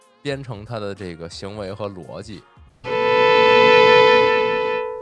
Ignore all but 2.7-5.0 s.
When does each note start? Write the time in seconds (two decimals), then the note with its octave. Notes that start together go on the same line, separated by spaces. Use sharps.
2.90 A4 B4